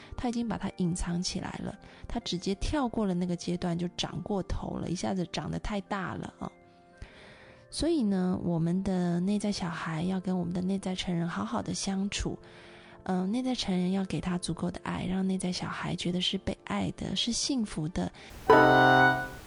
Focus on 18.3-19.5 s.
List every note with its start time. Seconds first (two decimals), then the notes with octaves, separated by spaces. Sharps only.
18.50 C3 D#4 A4 F#5 B5